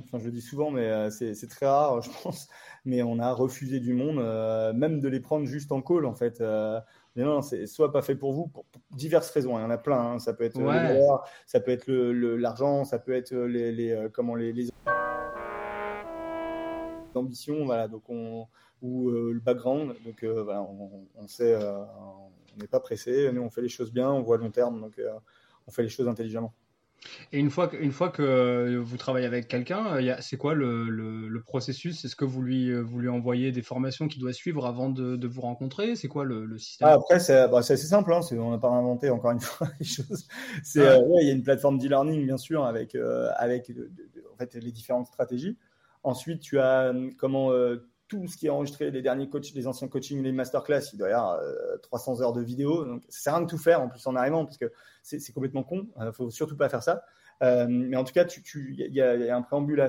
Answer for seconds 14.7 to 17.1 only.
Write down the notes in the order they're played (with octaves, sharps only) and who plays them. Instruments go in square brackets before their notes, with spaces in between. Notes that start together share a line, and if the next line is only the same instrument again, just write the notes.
[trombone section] D#3 B3 [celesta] D5 C#6 G6
[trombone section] C#2 A#2 G#3
D#2 E4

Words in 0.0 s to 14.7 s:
Enfin je le dis souvent mais euh, c'est c'est très rare je pense. Mais on a refusé du monde, euh, même de les prendre juste en call en fait. Euh, mais non, c'est soit pas fait pour vous pour diverses raisons. Il y en a plein. Hein. Ça peut être ouais. le valeur, ça peut être le l'argent, ça peut être les, les comment les, les